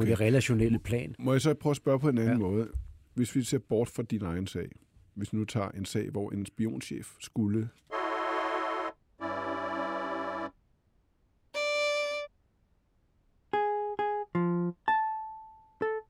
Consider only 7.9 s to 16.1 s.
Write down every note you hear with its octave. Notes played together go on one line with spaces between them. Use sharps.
E4 F#4 A4 C#5 D#5 C6
G2 C#4 E4 D5
D5
G#4
G#4
F3
A5
A4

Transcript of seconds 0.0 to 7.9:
på det relationelle plan. Må jeg så prøve at spørge på en anden ja. måde? Hvis vi ser bort fra din egen sag, hvis nu tager en sag, hvor en spionchef skulle